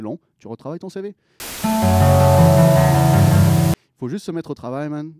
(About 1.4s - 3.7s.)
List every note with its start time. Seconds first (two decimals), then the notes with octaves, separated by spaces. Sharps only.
1.63 A3
1.82 F#2
2.00 C#3
2.19 A3
2.38 E3
2.57 E3
2.75 E2
2.94 E2
3.13 G2
3.31 G2